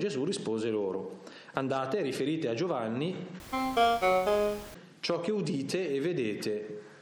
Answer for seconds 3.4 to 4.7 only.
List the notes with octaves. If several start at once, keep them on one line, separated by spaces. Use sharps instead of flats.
C4
A#3
F#3
G#3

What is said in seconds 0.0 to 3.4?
Gesù rispose loro, andate e riferite a Giovanni